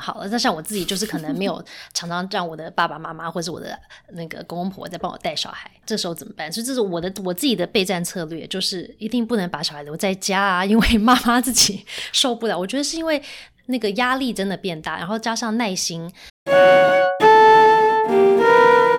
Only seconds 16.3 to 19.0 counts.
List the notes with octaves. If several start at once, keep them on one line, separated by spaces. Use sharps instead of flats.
C#5 F#5
A4
A#3 G4
A#4 B4